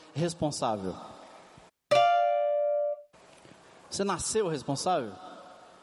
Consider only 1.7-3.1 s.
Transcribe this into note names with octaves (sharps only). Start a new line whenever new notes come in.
D5 F5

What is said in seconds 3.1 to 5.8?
Você nasceu responsável?